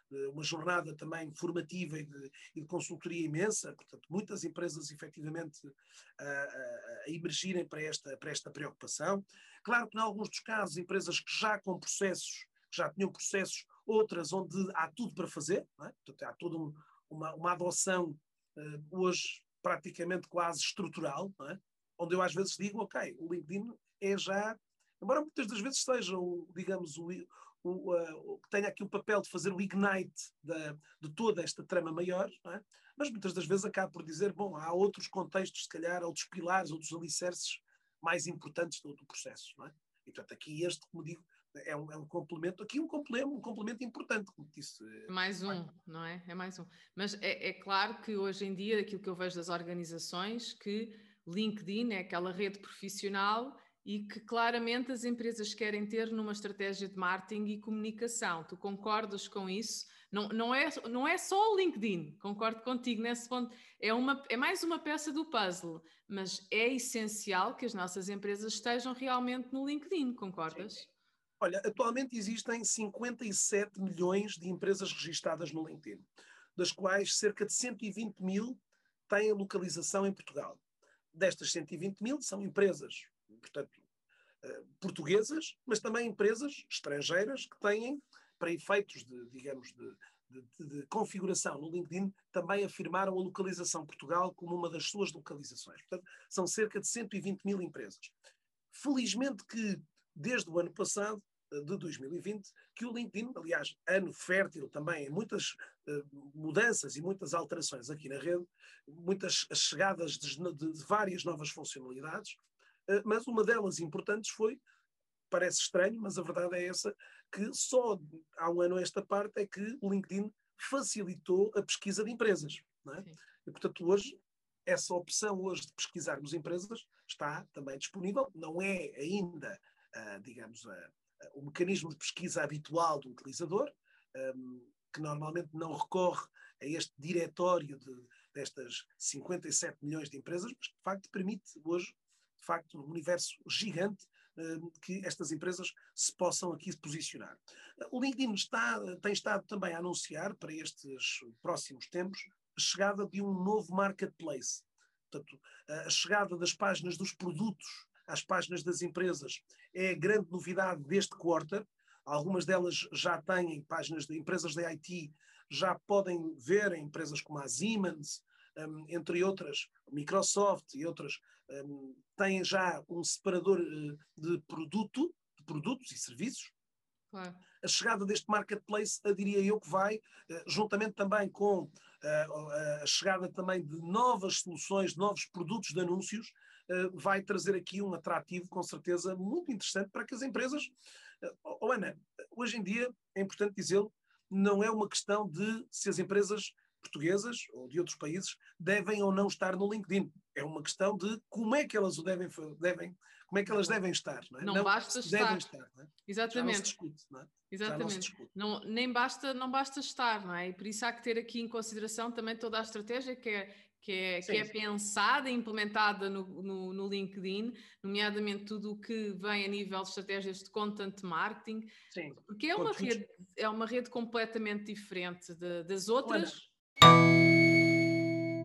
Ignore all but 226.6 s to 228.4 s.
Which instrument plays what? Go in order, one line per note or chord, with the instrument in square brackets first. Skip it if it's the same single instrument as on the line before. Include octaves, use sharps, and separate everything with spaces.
[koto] B2 E3 [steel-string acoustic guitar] E4 [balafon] D6 [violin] C#7